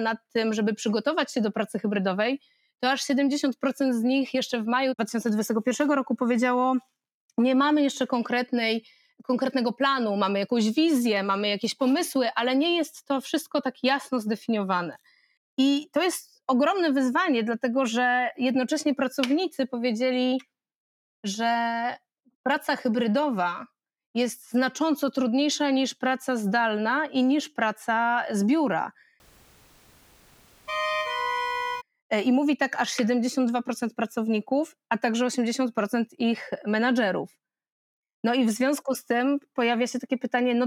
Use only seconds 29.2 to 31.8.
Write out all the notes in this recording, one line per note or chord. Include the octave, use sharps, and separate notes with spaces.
D#5 C6 D6
B4 C6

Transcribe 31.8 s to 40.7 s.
E, I mówi tak aż 72% pracowników, a także 80% ich menadżerów. No i w związku z tym pojawia się takie pytanie, no